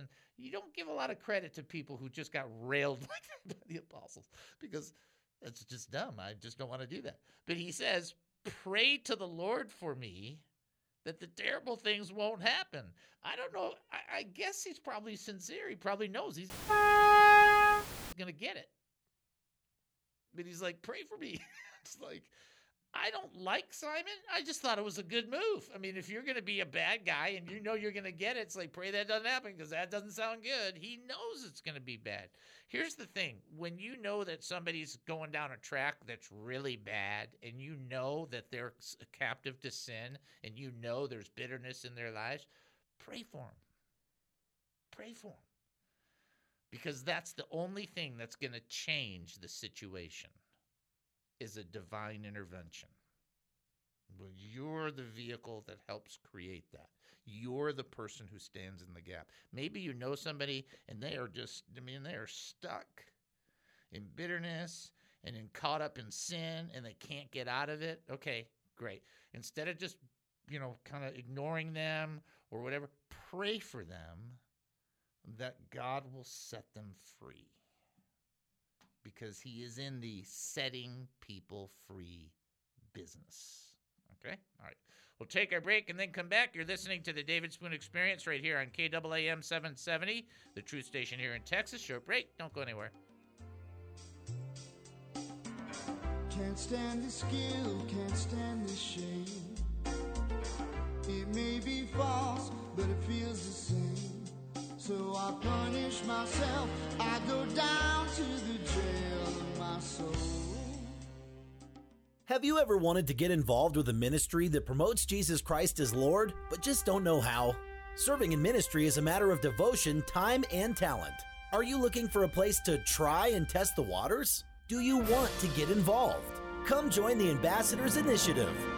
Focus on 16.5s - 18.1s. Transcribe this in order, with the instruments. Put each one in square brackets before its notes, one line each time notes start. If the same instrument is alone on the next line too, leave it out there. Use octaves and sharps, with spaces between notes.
[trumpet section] G#4 G#5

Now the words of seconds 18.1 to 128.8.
going to get it. But he's like, Pray for me. it's like, I don't like Simon. I just thought it was a good move. I mean, if you're going to be a bad guy and you know you're going to get it, it's like, pray that doesn't happen because that doesn't sound good. He knows it's going to be bad. Here's the thing when you know that somebody's going down a track that's really bad and you know that they're captive to sin and you know there's bitterness in their lives, pray for them. Pray for them. Because that's the only thing that's going to change the situation is a divine intervention. Well, you're the vehicle that helps create that. You're the person who stands in the gap. Maybe you know somebody and they are just, I mean, they are stuck in bitterness and in caught up in sin and they can't get out of it. Okay, great. Instead of just, you know, kind of ignoring them or whatever, pray for them that God will set them free because he is in the setting people free business. Okay? All right. We'll take our break and then come back. You're listening to the David Spoon Experience right here on KAAM 770, the truth station here in Texas. Short break. Don't go anywhere. Can't stand the skill, can't stand the shame. It may be false, but it feels the same. So I punish myself. I go down to the Have you ever wanted to get involved with a ministry that promotes Jesus Christ as Lord, but just don't know how? Serving in ministry is a matter of devotion, time, and talent. Are you looking for a place to try and test the waters? Do you want to get involved? Come join the Ambassadors Initiative.